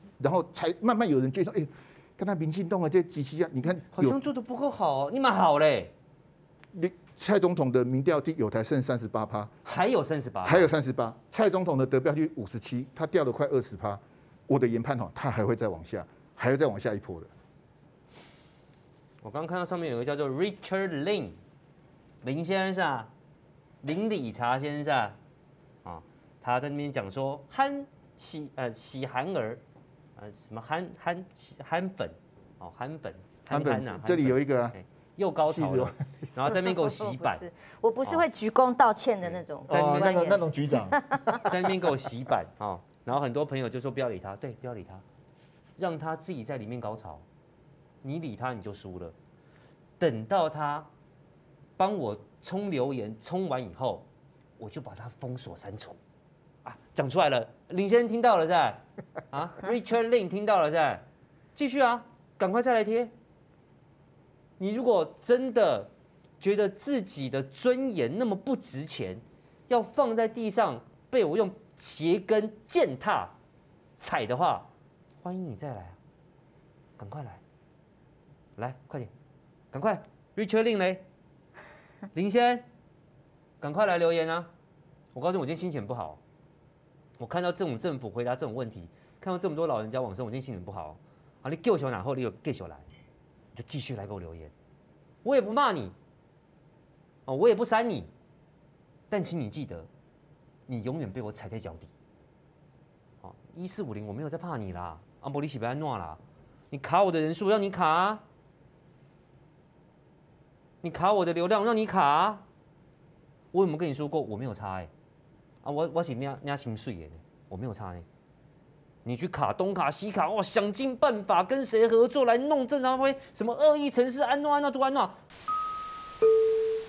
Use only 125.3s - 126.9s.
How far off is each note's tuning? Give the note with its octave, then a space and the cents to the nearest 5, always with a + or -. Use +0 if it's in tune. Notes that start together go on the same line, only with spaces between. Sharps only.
D#6 +25
A4 +15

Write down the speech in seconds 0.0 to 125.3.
然后才慢慢有人介绍，哎，看他民进党啊，这机器啊，你看好像做的不够好，你蛮好嘞。你蔡总统的民调有台剩三十八趴，还有三十八，还有三十八。蔡总统的得票率五十七，他掉了快二十趴。我的研判哦，他还会再往下，还要再往下一波的。我刚刚看到上面有个叫做 Richard Lin 林先生，林理查先生。啊他在那边讲说，憨喜呃喜憨儿，呃什么憨憨憨粉哦憨粉憨憨呐，这里有一个、啊、又高潮了，然后在那边给我洗板，我不是会鞠躬道歉的那种，在那边、哦、那种那种局长，在那边给我洗板啊，然后很多朋友就说不要理他，对，不要理他，让他自己在里面高潮，你理他你就输了，等到他帮我冲留言冲完以后，我就把它封锁删除。啊讲出来了，林先生听到了在 啊，Richard Lin 听到了在，继续啊，赶快再来贴。你如果真的觉得自己的尊严那么不值钱，要放在地上被我用鞋跟践踏踩的话，欢迎你再来啊，赶快来，来快点，赶快，Richard Lin 嘞，林先，赶快来留言啊！我告诉你，我今天心情不好。我看到这种政府回答这种问题，看到这么多老人家往生，我今天心情不好。啊，你救小哪后，你有给小来，你就继续来给我留言，我也不骂你，哦，我也不删你，但请你记得，你永远被我踩在脚底。好，一四五零，我没有在怕你啦，阿伯利喜不要闹啦，你卡我的人数让你卡，你卡我的流量让你卡，我有没有跟你说过我没有差哎、欸？啊，我我是领领薪水的，我没有差呢。你去卡东卡西卡，哇，想尽办法跟谁合作来弄正常会，什么恶意城市安诺安诺都安诺，